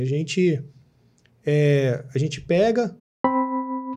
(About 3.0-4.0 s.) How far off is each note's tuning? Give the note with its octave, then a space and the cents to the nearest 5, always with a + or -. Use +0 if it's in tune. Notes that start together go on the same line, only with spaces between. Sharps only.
C4 +0 B5 +0